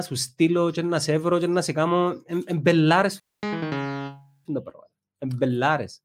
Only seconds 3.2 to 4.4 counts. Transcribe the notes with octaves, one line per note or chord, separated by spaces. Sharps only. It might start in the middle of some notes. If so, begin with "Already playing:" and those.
G#3
E3
D#3
C#3